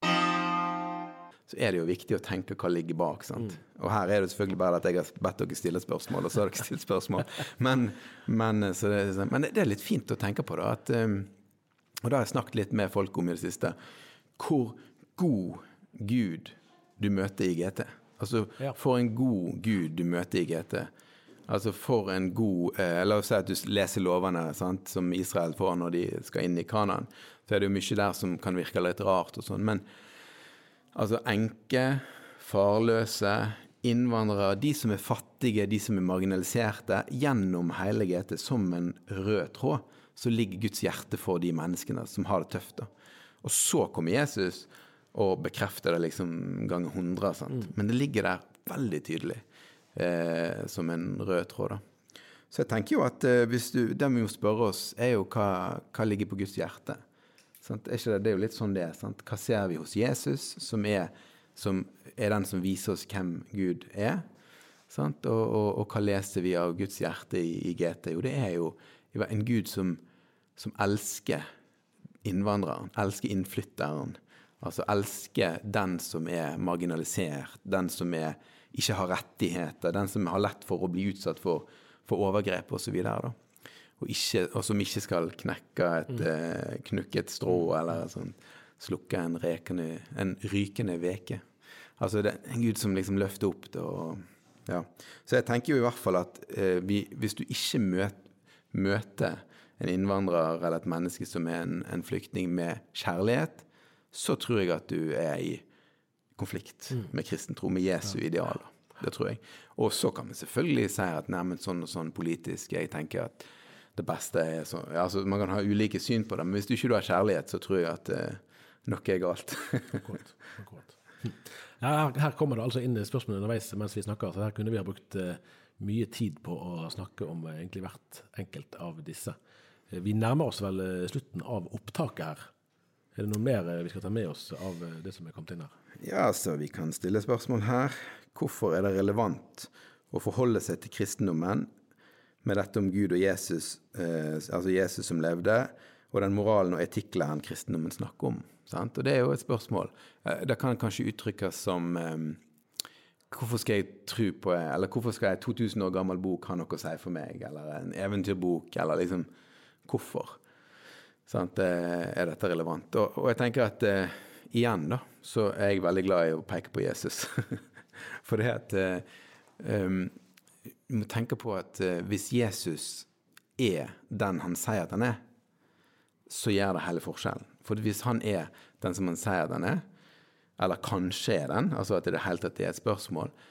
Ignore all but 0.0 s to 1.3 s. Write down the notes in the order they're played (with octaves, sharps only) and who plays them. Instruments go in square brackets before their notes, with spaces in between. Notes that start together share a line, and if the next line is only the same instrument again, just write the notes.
[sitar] F3 C4 D#4